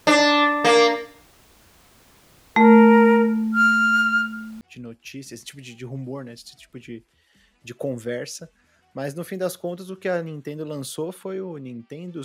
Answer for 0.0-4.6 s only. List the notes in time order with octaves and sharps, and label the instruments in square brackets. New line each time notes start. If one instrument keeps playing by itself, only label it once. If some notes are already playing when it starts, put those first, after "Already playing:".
[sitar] D4
A#3
[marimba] A3 [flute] A#4
[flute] F6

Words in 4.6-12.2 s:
de notícia, esse tipo de, de rumor, né, esse tipo de, de conversa. Mas no fim das contas, o que a Nintendo lançou foi o Nintendo